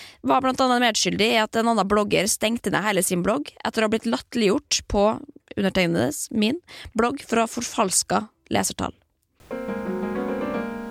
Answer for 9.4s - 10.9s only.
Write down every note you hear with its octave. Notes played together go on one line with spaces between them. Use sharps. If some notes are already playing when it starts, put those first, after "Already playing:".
A#3 C4
G#3 A#3
F#3 G#3
G#3 A#3
B3 C#4
A#3 C4
C4 D4
G#3 A#3